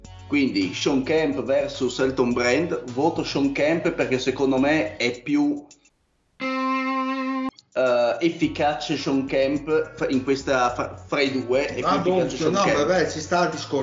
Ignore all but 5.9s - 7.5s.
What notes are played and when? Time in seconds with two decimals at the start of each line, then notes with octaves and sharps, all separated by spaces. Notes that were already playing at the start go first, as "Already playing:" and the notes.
6.41 C4